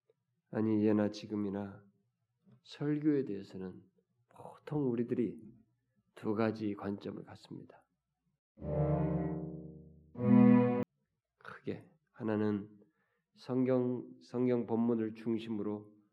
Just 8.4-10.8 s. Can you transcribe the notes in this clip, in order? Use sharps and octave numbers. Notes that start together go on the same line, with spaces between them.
D#2 D3 F3
B2 G#3 B3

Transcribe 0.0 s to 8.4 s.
아니 예나 지금이나 설교에 대해서는 보통 우리들이 두 가지 관점을 갖습니다.